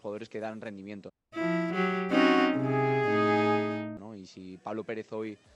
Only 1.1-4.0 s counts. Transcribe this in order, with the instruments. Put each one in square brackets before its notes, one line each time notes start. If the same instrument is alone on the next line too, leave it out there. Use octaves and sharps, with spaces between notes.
[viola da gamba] F3 E4
F#3 G4
[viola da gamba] C4 C#4 D#4 [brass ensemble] F#4
[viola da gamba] C3 [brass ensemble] G#4
[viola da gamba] A2 D#4